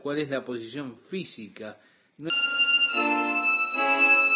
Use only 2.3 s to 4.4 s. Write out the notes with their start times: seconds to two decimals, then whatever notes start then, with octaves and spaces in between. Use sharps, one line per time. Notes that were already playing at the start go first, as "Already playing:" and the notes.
Already playing: F6
2.94 A#3 D4 F4 A4 E6
3.73 C#4 E4 G#4 E6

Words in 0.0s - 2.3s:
cuál es la posición física. No